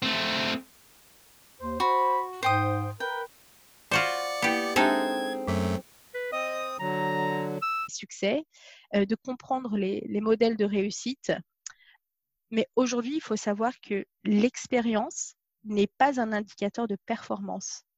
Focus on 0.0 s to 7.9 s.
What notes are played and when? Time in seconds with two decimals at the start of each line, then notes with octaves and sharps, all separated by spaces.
0.02 A3 C4
1.60 D#2 C5
1.80 F#4 C5 B5
2.43 G#2 C5 G5 D#6
3.00 A#4 B4 G5
3.91 F4 F#4 C5 D5 C#7
4.42 A#3 B3 E4 G4 G5
4.76 G#3 C4 D4 D#4 G4 A4 E5 G#6
5.48 F#2 F#3 A3
6.14 B4
6.32 C4 D#5 D#6
6.80 D3 F#3 A#5
7.62 E6